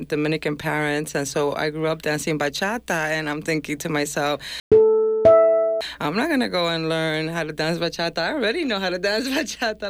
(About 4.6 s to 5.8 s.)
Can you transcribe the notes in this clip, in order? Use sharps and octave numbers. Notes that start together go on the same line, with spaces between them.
A4
E5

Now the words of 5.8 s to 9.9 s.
I'm not gonna go and learn how to dance bachata. I already know how to dance bachata.